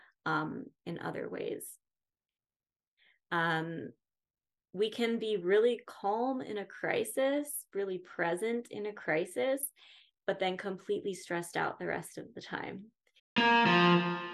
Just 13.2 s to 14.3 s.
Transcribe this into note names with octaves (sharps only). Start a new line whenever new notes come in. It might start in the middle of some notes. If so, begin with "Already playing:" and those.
A#3
F3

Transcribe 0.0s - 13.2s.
um, in other ways. Um, we can be really calm in a crisis, really present in a crisis, but then completely stressed out the rest of the time.